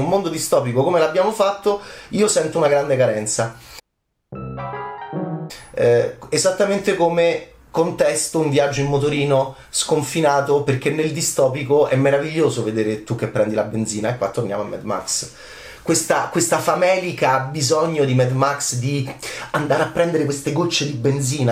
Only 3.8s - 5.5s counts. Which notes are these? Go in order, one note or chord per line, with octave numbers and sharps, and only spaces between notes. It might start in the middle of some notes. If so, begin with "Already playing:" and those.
C2 E6
C#5 F5 G5 B5 D6 E6
G#4 B5 F6
G5 A#5
D#3 E3 F#3